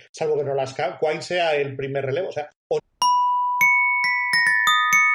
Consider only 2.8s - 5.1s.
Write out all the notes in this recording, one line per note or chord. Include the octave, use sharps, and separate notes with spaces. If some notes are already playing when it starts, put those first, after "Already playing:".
B5
C#7
B6
A#6
A6
D#6
C#7